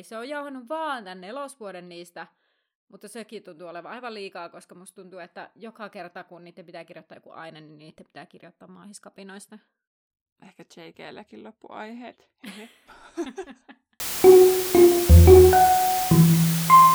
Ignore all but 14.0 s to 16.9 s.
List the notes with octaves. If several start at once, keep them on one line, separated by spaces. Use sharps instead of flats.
F#4
F4
E2
F#4
F#5
E3
C6